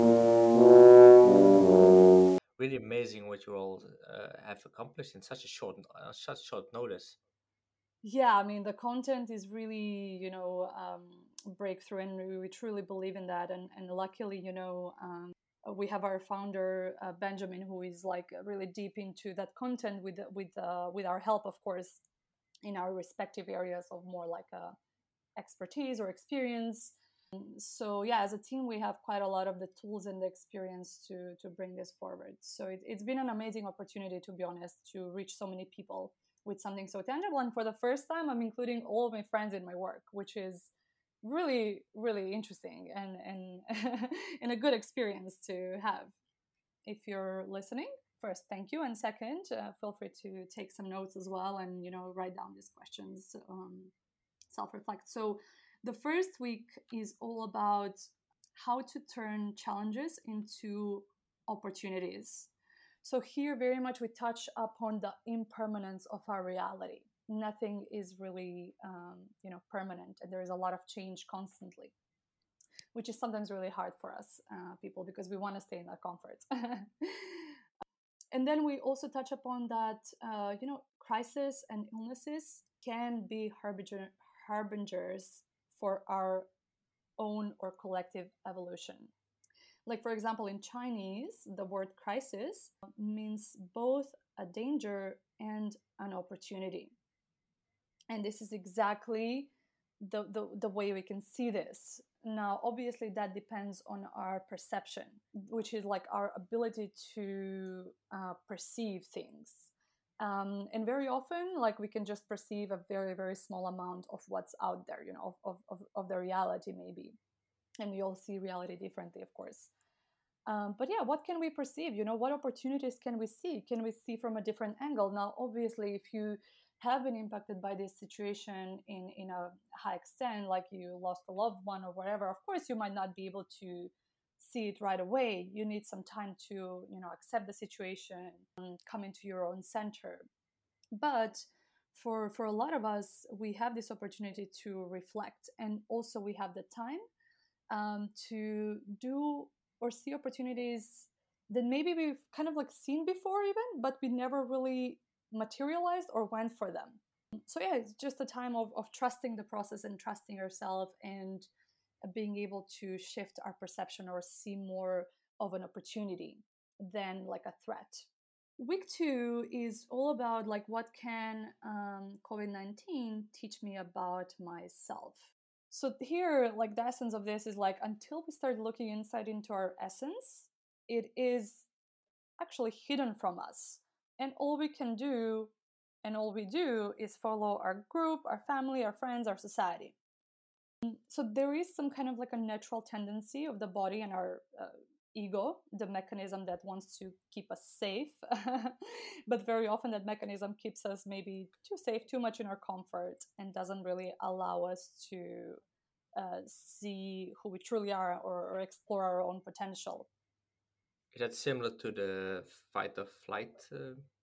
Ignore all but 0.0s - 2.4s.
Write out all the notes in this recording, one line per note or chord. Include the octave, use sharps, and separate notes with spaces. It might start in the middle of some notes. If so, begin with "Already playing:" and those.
Already playing: A#2
B2
G2
F#2